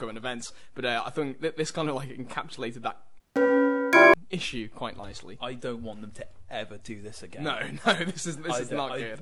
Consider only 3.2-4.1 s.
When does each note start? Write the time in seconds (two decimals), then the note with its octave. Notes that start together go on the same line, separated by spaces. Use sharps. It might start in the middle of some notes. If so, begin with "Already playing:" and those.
3.36 C#4 B4
3.93 G3 E4 F4 G#6 C#7 D7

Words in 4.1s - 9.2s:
issue quite nicely. I don't want them to ever do this again. No, no, this is this I is don't- not I- good.